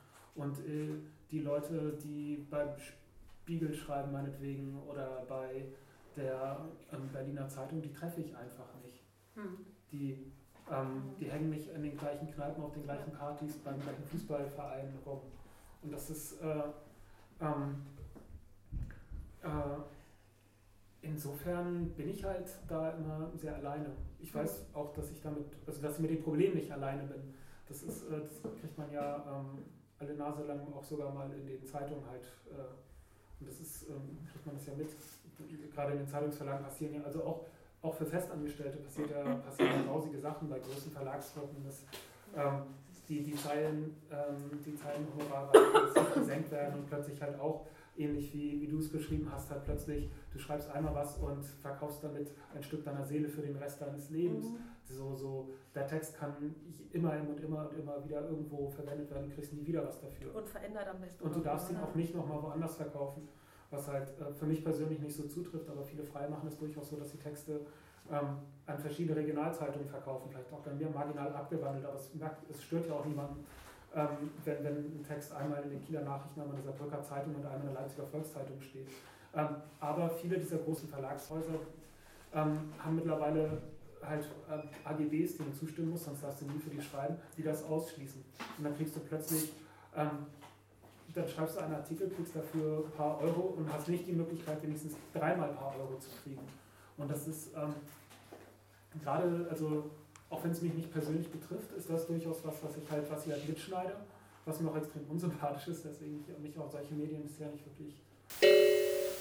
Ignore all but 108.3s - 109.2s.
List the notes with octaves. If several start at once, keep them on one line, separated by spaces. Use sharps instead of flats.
F#4 G#4 C#5 D5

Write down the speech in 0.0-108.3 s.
Und äh, die Leute, die beim Spiegel schreiben, meinetwegen, oder bei der ähm, Berliner Zeitung, die treffe ich einfach nicht. Hm. Die, ähm, die hängen nicht in den gleichen Kneipen, auf den gleichen Partys, beim gleichen Fußballverein rum. Und das ist äh, ähm, äh, insofern bin ich halt da immer sehr alleine. Ich weiß auch, dass ich damit, also dass ich mit dem Problem nicht alleine bin. Das ist, äh, das kriegt man ja ähm, alle Nase lang auch sogar mal in den Zeitungen halt. Äh, und das ist, ähm, kriegt man das ja mit. Gerade in den Zeitungsverlagen passieren ja, also auch, auch für Festangestellte passiert ja, passieren ja grausige Sachen bei großen Verlagsgruppen, dass ähm, die, die Zeilen, ähm, die Zeilenhonorare gesenkt werden und plötzlich halt auch ähnlich wie, wie du es beschrieben hast, halt plötzlich, du schreibst einmal was und verkaufst damit ein Stück deiner Seele für den Rest deines Lebens. Mhm. So, so, der Text kann immer und immer und immer wieder irgendwo verwendet werden, du kriegst nie wieder was dafür. Und verändert am besten. Und du darfst ihn auch nicht nochmal woanders verkaufen, was halt äh, für mich persönlich nicht so zutrifft, aber viele Freie machen es durchaus so, dass die Texte ähm, an verschiedene Regionalzeitungen verkaufen, vielleicht auch bei mir marginal abgewandelt, aber es, es stört ja auch niemanden, ähm, wenn, wenn ein Text einmal in den Kieler Nachrichten, einmal in der Saarbrücker Zeitung und einmal in der Leipziger Volkszeitung steht. Ähm, aber viele dieser großen Verlagshäuser ähm, haben mittlerweile halt äh, AGBs, denen zustimmen musst, sonst darfst du nie für die schreiben, die das ausschließen. Und dann kriegst du plötzlich, ähm, dann schreibst du einen Artikel, kriegst dafür ein paar Euro und hast nicht die Möglichkeit, wenigstens dreimal ein paar Euro zu kriegen. Und das ist ähm, gerade, also auch wenn es mich nicht persönlich betrifft, ist das durchaus was, was ich halt, was ich halt mitschneide, was mir auch extrem unsympathisch ist, deswegen ich mich auf solche Medien bisher nicht wirklich